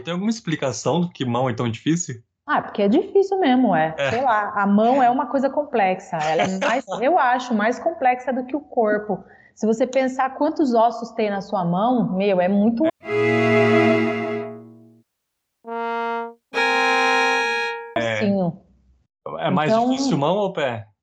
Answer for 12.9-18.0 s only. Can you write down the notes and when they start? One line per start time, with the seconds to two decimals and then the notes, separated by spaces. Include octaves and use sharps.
13.06 A#2 E4 F#4 G#4 E5 F5
15.67 A#3
16.54 C4 A#4 G#5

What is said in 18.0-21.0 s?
ossinho. É mais então, difícil mão ou pé?